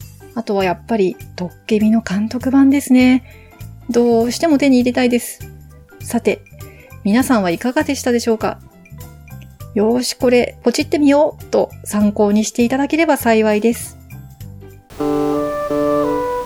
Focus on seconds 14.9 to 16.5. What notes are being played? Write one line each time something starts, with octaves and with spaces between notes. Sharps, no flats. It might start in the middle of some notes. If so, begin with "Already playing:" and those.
D3 G4
D5
D3 D5
B4